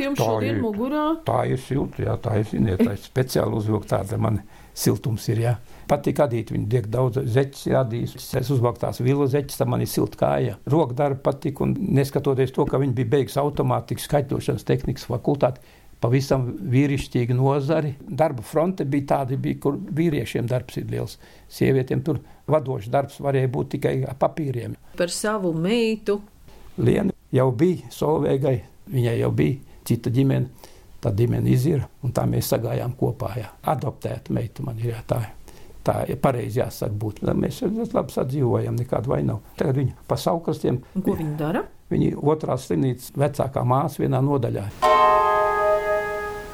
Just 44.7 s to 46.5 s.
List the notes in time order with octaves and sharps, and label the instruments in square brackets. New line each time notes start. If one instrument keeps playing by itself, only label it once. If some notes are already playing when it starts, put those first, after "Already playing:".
[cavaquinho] F#4 A4 C5 [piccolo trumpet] G#4 [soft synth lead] D#5 [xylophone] C6